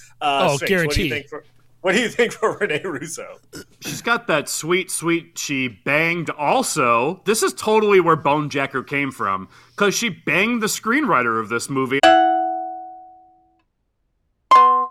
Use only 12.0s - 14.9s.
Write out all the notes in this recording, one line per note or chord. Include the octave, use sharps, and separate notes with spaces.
E4 E5 F#5
B3 C6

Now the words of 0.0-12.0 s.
Uh, Oh, Sphinx, What do you think for What do you think for Rene Russo? She's got that sweet, sweet. She banged also. This is totally where Bonejacker came from because she banged the screenwriter of this movie